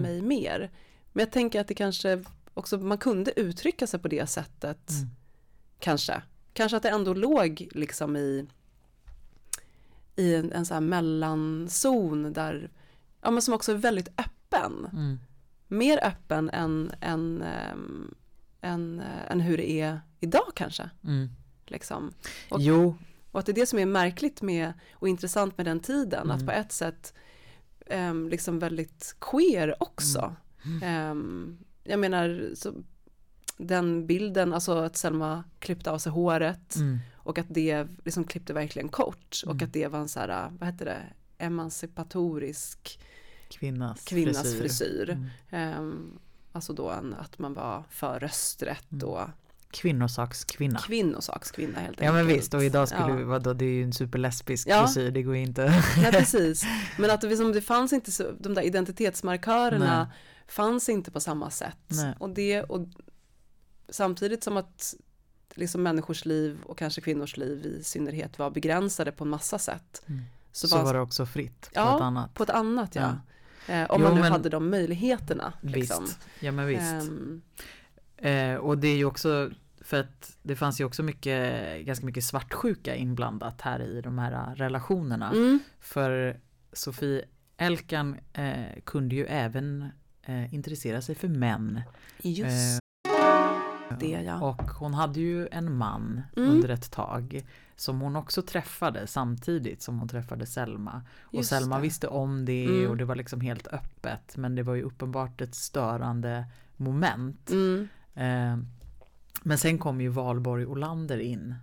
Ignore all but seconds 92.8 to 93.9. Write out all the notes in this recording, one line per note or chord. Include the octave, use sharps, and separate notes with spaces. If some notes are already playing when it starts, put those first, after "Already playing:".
F#3 D4 D#4 F#4 G#4